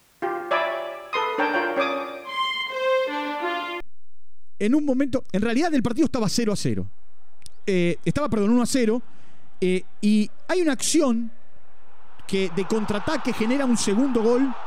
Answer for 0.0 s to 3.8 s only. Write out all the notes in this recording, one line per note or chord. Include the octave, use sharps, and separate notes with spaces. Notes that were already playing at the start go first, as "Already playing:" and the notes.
F4 G4
C#5 D5 E5 G#5 B5 D6
A4 B4 C6 D#6
D4 A#4 C#5 G5 A5
F4 A#4 C#5 G5
C#4 C#5 D5 D6 D#6
C6
C5
D4
F4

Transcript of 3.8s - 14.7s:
En un momento, en realidad el partido estaba 0 a 0. Eh, estaba, perdón, 1 a 0. eh, y hay una acción que de contraataque genera un segundo gol